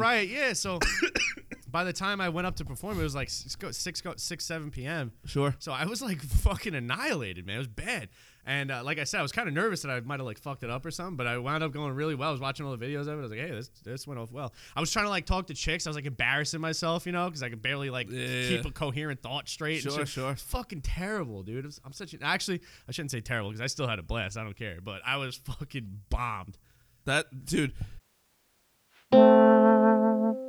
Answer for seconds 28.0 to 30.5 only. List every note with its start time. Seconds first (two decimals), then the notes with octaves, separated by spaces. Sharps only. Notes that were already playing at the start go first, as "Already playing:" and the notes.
29.12 A3 C4